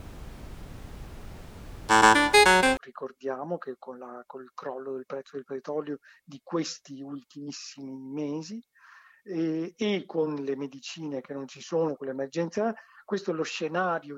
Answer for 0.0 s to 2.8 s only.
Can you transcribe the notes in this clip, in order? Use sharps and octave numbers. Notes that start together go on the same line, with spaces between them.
A2
A2
D4
G#4
F#3
C4